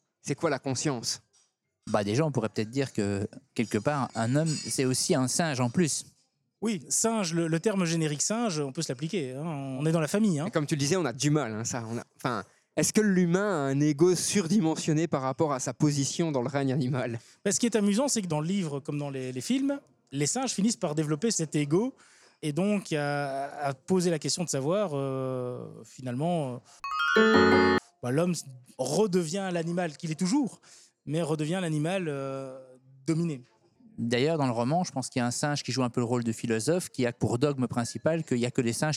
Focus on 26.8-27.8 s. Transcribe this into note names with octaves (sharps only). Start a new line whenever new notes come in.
C#6
D#6
F6
F#6
A3 A6
F#2 A#6
F#2 C7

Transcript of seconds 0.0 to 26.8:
C'est quoi la conscience? Bah déjà, on pourrait peut-être dire que quelque part, un homme, c'est aussi un singe en plus. Oui, singe, le, le terme générique singe, on peut se l'appliquer. hein. On est dans la famille. hein. Comme tu le disais, on a du mal. hein, ça. On a- enfin, est-ce que l'humain a un ego surdimensionné par rapport à sa position dans le règne animal? Mais ce qui est amusant, c'est que dans le livre, comme dans les, les films, les singes finissent par développer cet ego et donc à, à poser la question de savoir, euh, finalement, euh,